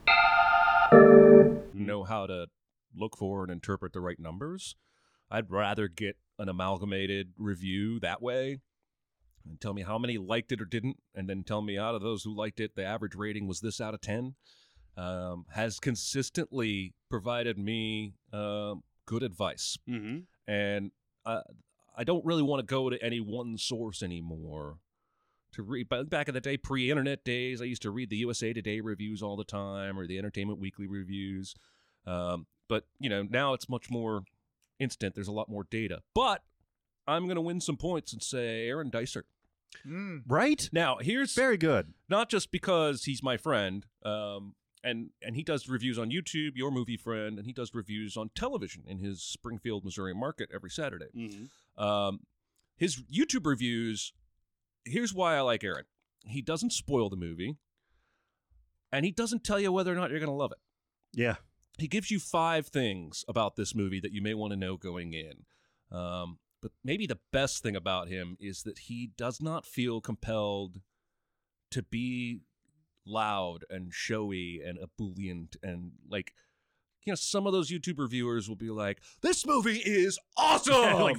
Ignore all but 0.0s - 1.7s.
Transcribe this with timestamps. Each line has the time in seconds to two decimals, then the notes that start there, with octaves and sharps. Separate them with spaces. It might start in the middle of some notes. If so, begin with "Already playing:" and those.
0.08 F5 G5 A5 D#6 F6
0.92 D#3 G#3 A#3 G4 A4 D5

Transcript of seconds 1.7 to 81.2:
know how to look for and interpret the right numbers. I'd rather get an amalgamated review that way and tell me how many liked it or didn't, and then tell me out of those who liked it, the average rating was this out of 10. Um, has consistently provided me um, good advice. Mm-hmm. And uh, I don't really want to go to any one source anymore to read. But back in the day, pre-internet days, I used to read the USA Today reviews all the time or the Entertainment Weekly reviews. Um, but you know, now it's much more instant. There's a lot more data. But I'm going to win some points and say Aaron Dicer. Mm. Right? Now, here's Very good. not just because he's my friend, um, and and he does reviews on YouTube, your movie friend, and he does reviews on television in his Springfield, Missouri market every Saturday. Mm-hmm. Um, his YouTube reviews here's why I like Aaron. He doesn't spoil the movie, and he doesn't tell you whether or not you're going to love it. Yeah. He gives you five things about this movie that you may want to know going in. Um, but maybe the best thing about him is that he does not feel compelled to be loud and showy and ebullient and like you know some of those YouTube reviewers will be like this movie is awesome like